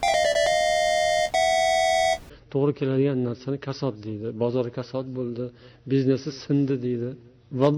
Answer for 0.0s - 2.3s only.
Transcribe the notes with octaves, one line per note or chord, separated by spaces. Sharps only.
F5 G5
E5
D#5 F5
D5 E5
D5 E5
D#5 F5
E5 F#5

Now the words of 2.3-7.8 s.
to'g'ri keladigan narsani kasod deydi. Bozori kasod bo'ldi biznesi sindi deydi.